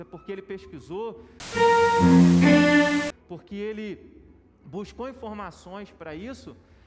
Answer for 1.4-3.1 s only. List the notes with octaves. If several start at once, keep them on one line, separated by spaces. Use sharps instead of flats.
A#4
F2
D4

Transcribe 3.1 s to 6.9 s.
porque ele buscou informações para isso,